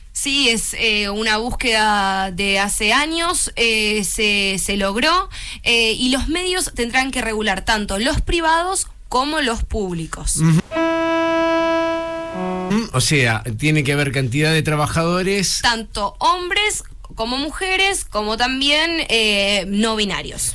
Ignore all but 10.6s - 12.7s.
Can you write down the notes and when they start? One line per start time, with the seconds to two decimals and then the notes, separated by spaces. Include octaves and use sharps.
10.72 E4
12.32 F#3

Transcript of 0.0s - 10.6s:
Sí, es eh, una búsqueda de hace años, eh, se, se logró eh, y los medios tendrán que regular tanto los privados como los públicos.